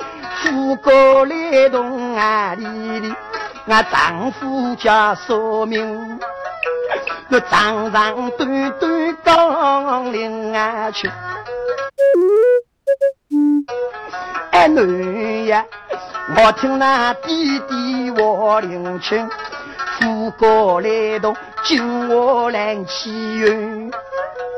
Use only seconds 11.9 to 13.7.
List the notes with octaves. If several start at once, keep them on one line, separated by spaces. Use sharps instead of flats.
C#5
F4
F#4
G#4
A4
B4
C#5
C#5
D4